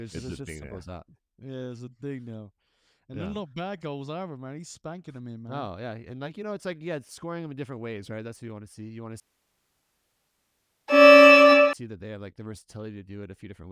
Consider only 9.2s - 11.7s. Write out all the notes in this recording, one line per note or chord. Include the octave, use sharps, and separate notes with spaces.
C#4 D5 E6